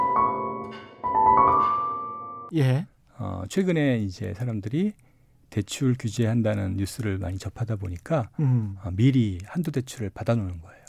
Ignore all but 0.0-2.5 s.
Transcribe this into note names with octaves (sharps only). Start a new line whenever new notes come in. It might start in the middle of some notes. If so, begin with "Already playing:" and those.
Already playing: B5
C#6
B5
A5
B5
C#6
D6